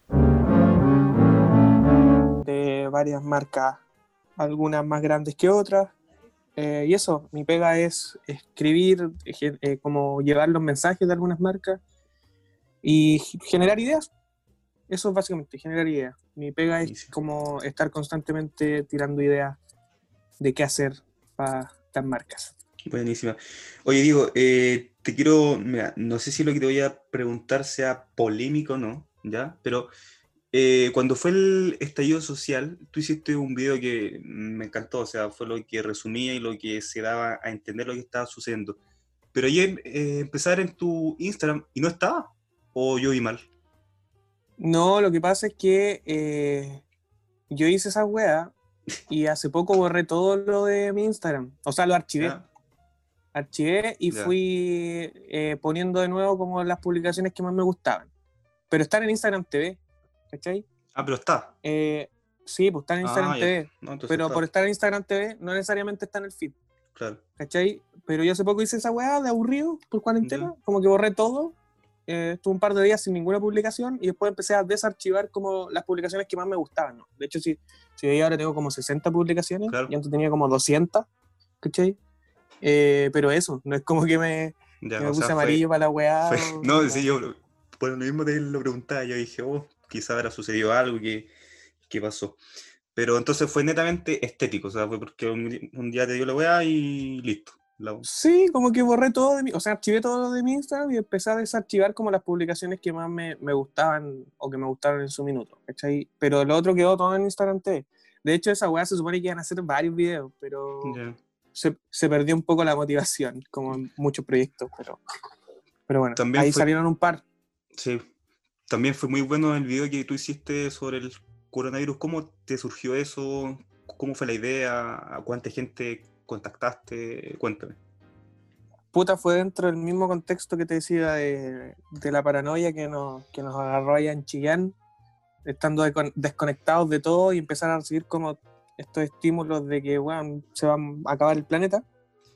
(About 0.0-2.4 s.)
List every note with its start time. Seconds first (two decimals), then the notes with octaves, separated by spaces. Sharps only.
0.11 D2 C#3 G3 A#3
0.44 G2 F3 A3 C#4
0.79 C#2 C#3 G3 C#4
1.13 A2 E3 G3 A#3 C#4
1.48 A#2 A3 C#4
1.81 D2 D3 A3 C#4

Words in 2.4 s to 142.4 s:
de varias marcas, algunas más grandes que otras. Eh, y eso, mi pega es escribir, eje- eh, como llevar los mensajes de algunas marcas y generar ideas. Eso es básicamente, generar ideas. Mi pega es como estar constantemente tirando ideas de qué hacer para estas marcas. Buenísima. Oye, Diego, eh, te quiero, mira, no sé si lo que te voy a preguntar sea polémico o no, ¿ya? Pero eh, cuando fue el estallido social, tú hiciste un video que me encantó, o sea, fue lo que resumía y lo que se daba a entender lo que estaba sucediendo. Pero ayer eh, empezar en tu Instagram y no estaba, o yo vi mal. No, lo que pasa es que eh, yo hice esa wea y hace poco borré todo lo de mi Instagram. O sea, lo archivé. Archivé y fui eh, poniendo de nuevo como las publicaciones que más me gustaban. Pero están en Instagram TV, ¿cachai? Ah, pero está. Eh, sí, pues están en Instagram Ah, ya. TV. No, Pero está, por estar en Instagram TV no necesariamente está en el feed, claro. ¿cachai? Pero yo hace poco hice esa weá de aburrido por cuarentena, Ya. como que borré todo. Eh, estuve un par de días sin ninguna publicación y después empecé a desarchivar como las publicaciones que más me gustaban. ¿no? De hecho, si, si veis ahora tengo como 60 publicaciones Claro. y antes tenía como 200, ¿cachai? Eh, pero eso, no es como que me, Ya, que me o sea, puse fue- amarillo para la weá. Fue- o- no, sí, yo por lo mismo te lo preguntaba, yo dije, oh, quizá habrá sucedido algo que, que pasó. Pero entonces fue netamente estético, o sea, fue porque un, un día te dio la weá y listo. La- Sí, como que borré todo de mi, o sea, archivé todo de mi Instagram y empecé a desarchivar como las publicaciones que más me, me gustaban o que me gustaron en su minuto, ¿cachai? Pero lo otro quedó todo en Instagram TV. De hecho, esa weá se supone que iban a hacer varios videos, pero se, se perdió un poco la motivación, como en muchos proyectos, pero, pero bueno, También ahí fue- salieron un par. Sí. También fue muy bueno el video que tú hiciste sobre el coronavirus. ¿Cómo te surgió eso? ¿Cómo fue la idea? ¿A cuánta gente contactaste? Cuéntame. Puta, fue dentro del mismo contexto que te decía de, de la paranoia que nos, que nos agarró allá en Chillán, estando de- desconectados de todo y empezar a recibir como estos estímulos de que, bueno, se va a acabar el planeta.